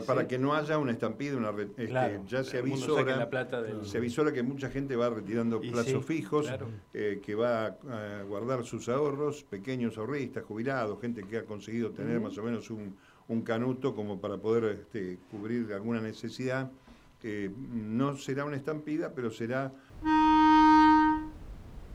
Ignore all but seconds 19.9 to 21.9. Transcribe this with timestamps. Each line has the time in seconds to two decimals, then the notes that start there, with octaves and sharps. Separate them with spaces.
20.04 D#4